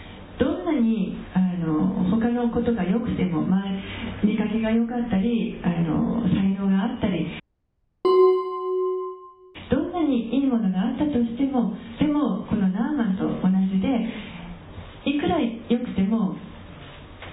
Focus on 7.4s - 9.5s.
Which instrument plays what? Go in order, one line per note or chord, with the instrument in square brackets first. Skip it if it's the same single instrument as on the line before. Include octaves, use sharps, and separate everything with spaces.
[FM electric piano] F#4 C6